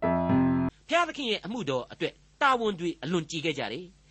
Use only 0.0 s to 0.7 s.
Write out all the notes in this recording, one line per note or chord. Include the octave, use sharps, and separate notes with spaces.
F2 E5
C3